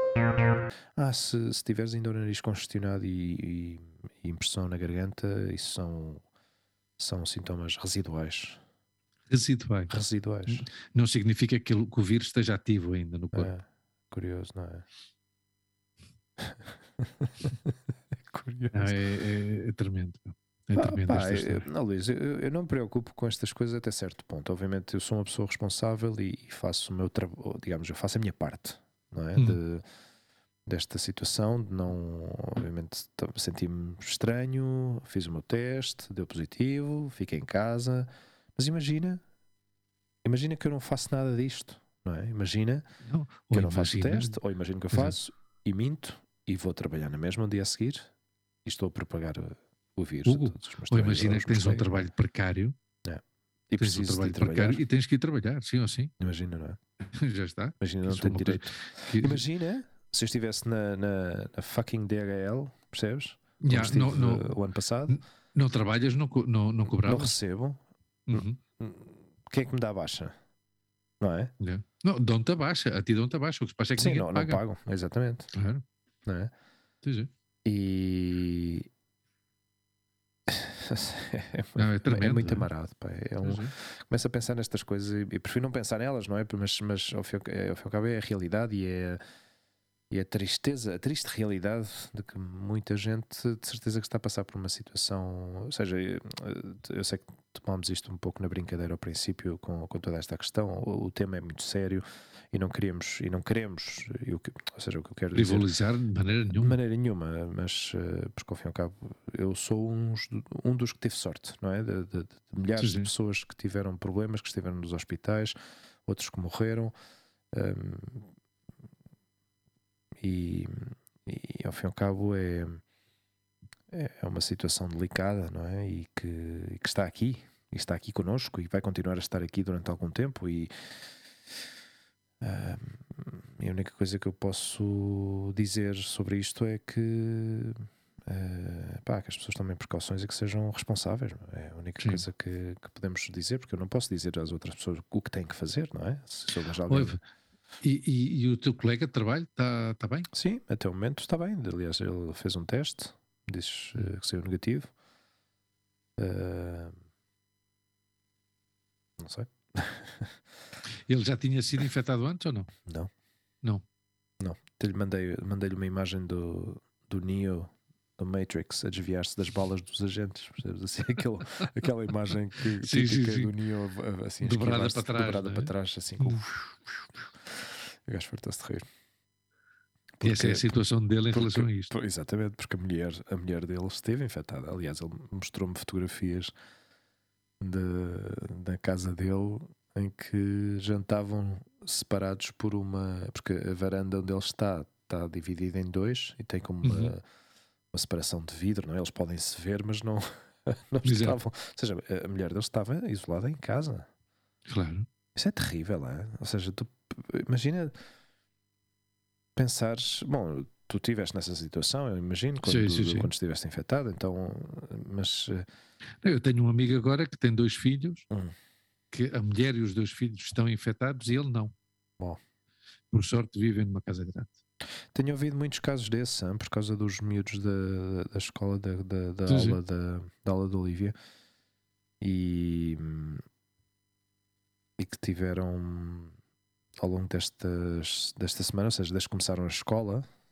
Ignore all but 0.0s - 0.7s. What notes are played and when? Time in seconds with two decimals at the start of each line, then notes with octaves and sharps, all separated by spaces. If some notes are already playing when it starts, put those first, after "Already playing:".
Already playing: C5
0.16 A#2
0.38 A#2